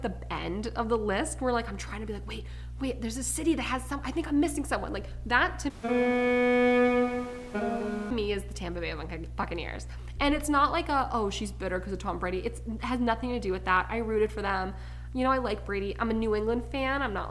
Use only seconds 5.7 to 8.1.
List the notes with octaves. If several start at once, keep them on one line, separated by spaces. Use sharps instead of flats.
A#3
B3
G#3
A#3
G#3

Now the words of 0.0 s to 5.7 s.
the end of the list where like I'm trying to be like, wait, wait, there's a city that has some. I think I'm missing someone. Like that to